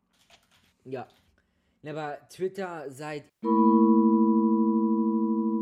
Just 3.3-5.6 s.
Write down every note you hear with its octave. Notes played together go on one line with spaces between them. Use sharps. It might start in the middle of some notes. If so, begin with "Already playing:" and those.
A3 A#3 E4 A#4 B5 C#6